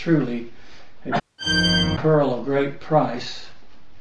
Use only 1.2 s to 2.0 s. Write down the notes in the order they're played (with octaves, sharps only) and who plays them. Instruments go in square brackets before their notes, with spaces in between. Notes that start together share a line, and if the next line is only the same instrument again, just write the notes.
[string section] G1 F2 D#3 G6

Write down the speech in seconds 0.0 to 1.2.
truly a